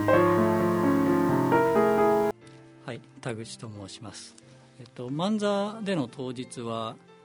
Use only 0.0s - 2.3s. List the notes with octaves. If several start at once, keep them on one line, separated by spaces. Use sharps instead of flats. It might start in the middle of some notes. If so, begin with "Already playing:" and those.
Already playing: G#2
C5
F3 C#5
A3
F3
C#4
F3
C3
E4 A#4
A3 G#4
E4 G#4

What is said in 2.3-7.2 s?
はい田口と申します。えっと漫座での当日は、